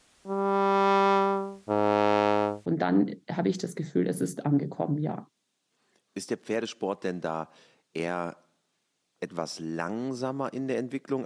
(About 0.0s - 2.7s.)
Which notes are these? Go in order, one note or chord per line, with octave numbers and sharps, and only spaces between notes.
G3
G#2